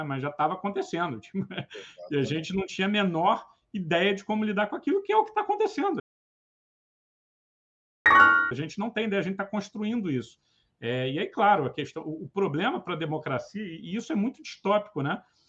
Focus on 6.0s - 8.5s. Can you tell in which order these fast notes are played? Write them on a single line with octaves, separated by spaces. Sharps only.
A#6 C#6 F#6 F6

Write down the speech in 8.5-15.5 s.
A gente não tem ideia, a gente está construindo isso. É, e aí, claro, a questão, o, o problema para a democracia, e isso é muito distópico, né?